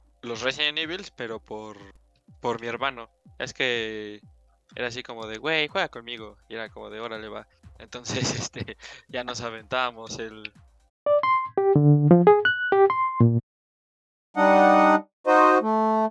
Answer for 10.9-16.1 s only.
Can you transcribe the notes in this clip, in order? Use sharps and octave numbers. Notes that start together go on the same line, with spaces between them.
D5
C6
G4
D3
F3
G#4
F#6
G4
C6
A#2
G3 D4 D#4 D#5 F#5
D#4 F#4 C5 D#5
A3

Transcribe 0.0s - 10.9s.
los Resident Evil, pero por, por mi hermano. Es que era así como de, güey, juega conmigo. Y era como de, órale, va. Entonces, este, ya nos aventábamos el,